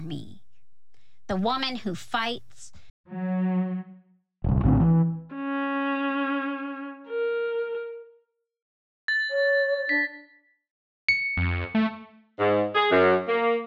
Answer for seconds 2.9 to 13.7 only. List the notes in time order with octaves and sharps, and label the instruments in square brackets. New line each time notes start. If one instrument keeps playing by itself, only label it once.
[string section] F#3
[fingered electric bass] D1 C2
A#1 A2 D3 C4
E3
[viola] C#4
A#4
[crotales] A6
[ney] C#5
[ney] D4 [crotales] B6
[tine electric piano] C#7
[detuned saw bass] F2
A3
[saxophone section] G#2
G#4
F#2
A#3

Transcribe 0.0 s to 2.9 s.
me. The woman who fights